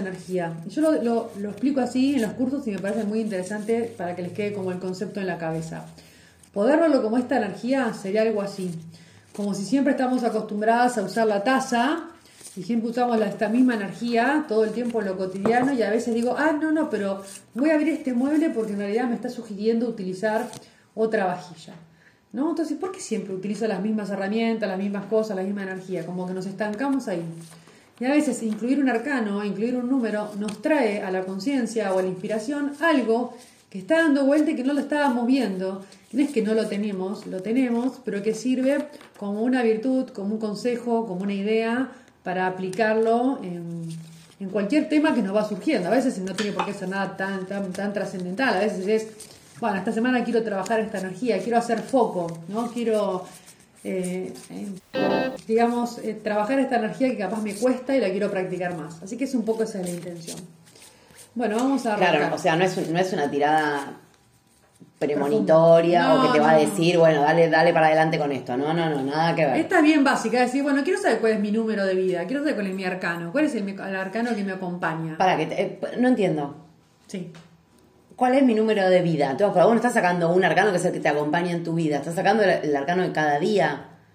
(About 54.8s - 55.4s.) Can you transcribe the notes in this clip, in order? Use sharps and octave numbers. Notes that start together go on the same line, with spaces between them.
E2 D3 G3 C4 D4
C4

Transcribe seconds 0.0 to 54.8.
energía. Yo lo, lo- lo explico así en los cursos y me parece muy interesante para que les quede como el concepto en la cabeza. Poder verlo como esta energía sería algo así, como si siempre estamos acostumbradas a usar la taza y siempre usamos la- esta misma energía todo el tiempo en lo cotidiano y a veces digo, ah, no, no, pero voy a abrir este mueble porque en realidad me está sugiriendo utilizar otra vajilla. ¿No? Entonces, ¿por qué siempre utilizo las mismas herramientas, las mismas cosas, la misma energía? Como que nos estancamos ahí. Y a veces incluir un arcano, incluir un número, nos trae a la conciencia o a la inspiración algo que está dando vuelta y que no lo estábamos viendo. No es que no lo tenemos, lo tenemos, pero que sirve como una virtud, como un consejo, como una idea para aplicarlo en, en cualquier tema que nos va surgiendo. A veces no tiene por qué ser nada tan, tan, tan trascendental, a veces es, bueno, esta semana quiero trabajar esta energía, quiero hacer foco, ¿no? Quiero eh, eh,